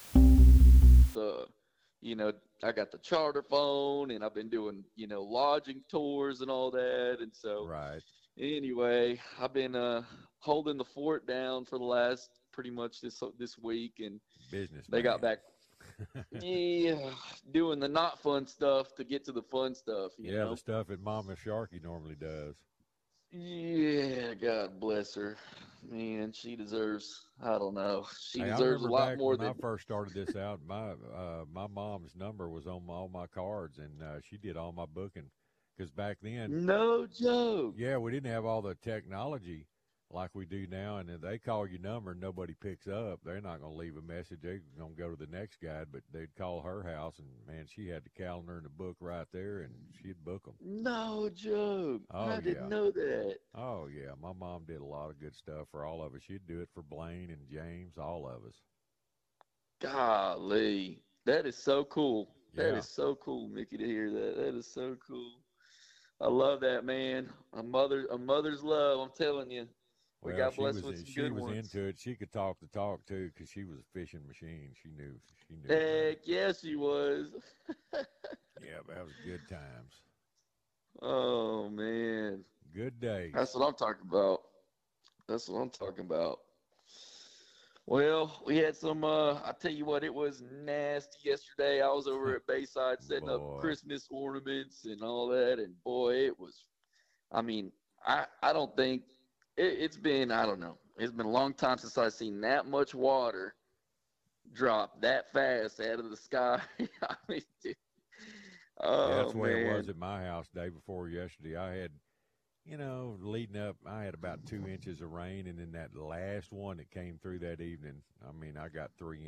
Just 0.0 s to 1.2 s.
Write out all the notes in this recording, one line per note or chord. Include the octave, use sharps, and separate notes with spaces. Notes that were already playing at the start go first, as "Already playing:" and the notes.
B1 C4
B1
B1
B1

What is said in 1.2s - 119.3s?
uh, you know, I got the charter phone, and I've been doing, you know, lodging tours and all that, and so right. anyway, I've been uh holding the fort down for the last pretty much this this week, and Business. they got back. yeah, doing the not fun stuff to get to the fun stuff. You Yeah, know? the stuff that Mama Sharky normally does. Yeah, God bless her. Man, she deserves. I don't know. She Hey, deserves a lot more when than. I first started this out. My uh, my mom's number was on all my cards, and uh, she did all my booking. Because back then, No joke. yeah, we didn't have all the technology like we do now. And if they call your number and nobody picks up, they're not going to leave a message. They're going to go to the next guy. But they'd call her house, and man, she had the calendar and the book right there, and she'd book them. No joke. Oh, I didn't know that. Oh yeah, my mom did a lot of good stuff for all of us. She'd do it for Blaine and James, all of us. Golly, that is so cool. That Yeah. is so cool, Mickey, to hear that. That is so cool. I love that, man. A mother, a mother's love. I'm telling you. We Well, got she blessed was, with some she good was ones. into it. She could talk the talk too, because she was a fishing machine. She knew. She knew. Heck yes, she was. Yeah, that was good times. Oh man, Good days. that's what I'm talking about. That's what I'm talking about. Well, we had some. Uh, I tell you what, it was nasty yesterday. I was over at Bayside setting Boy. up Christmas ornaments and all that, and boy, it was. I mean, I I don't think it, it's been. I don't know. It's been a long time since I've seen that much water drop that fast out of the sky. I mean, dude. Oh That's the way it was at my house day before yesterday. I had, you know, leading up, I had about two inches of rain, and then that last one that came through that evening, I mean, I got three